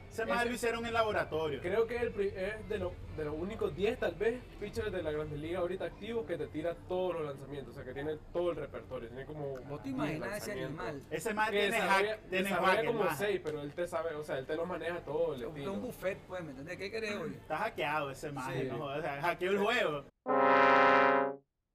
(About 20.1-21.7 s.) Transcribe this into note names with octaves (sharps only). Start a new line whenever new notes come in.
C#3 G3 C4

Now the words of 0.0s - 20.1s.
Ese más lo hicieron en laboratorio. Creo que el pri- es de, lo- de los únicos 10 tal vez pitchers de la Grandes Ligas ahorita activos que te tira todos los lanzamientos, o sea que tiene todo el repertorio, tiene como... ¿Vos te 10 imaginas ese animal? Ese más tiene hack, tiene hack, como más. 6, pero él te sabe, o sea, él te lo maneja todo el Es un buffet, pues, ¿me entendés? ¿Qué querés hoy? Está hackeado ese Sí. ¿no? O sea, hackeó el juego.